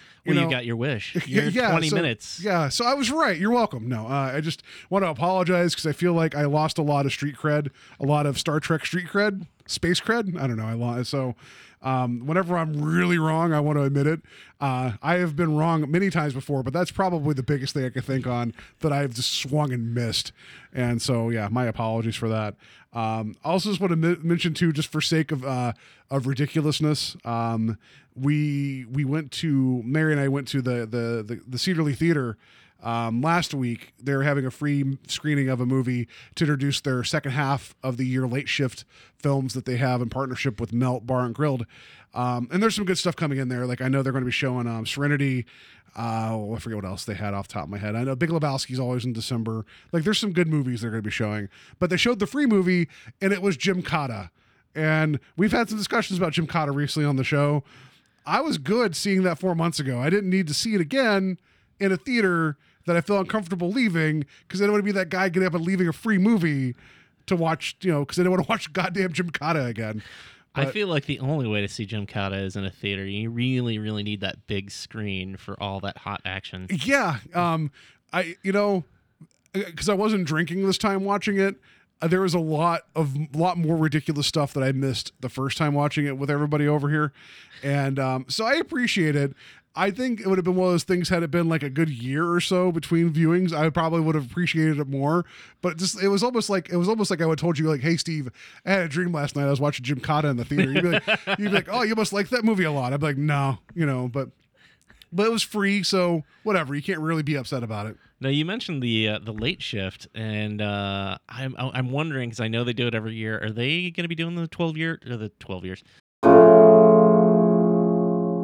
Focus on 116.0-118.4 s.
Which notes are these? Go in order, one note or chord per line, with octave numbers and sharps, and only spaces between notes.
A2 C#3 F3